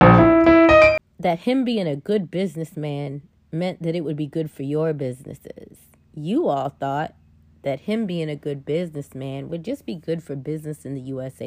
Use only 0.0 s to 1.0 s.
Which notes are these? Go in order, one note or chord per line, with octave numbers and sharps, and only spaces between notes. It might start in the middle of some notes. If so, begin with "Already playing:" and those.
A#1
E4
E4
D#5
D7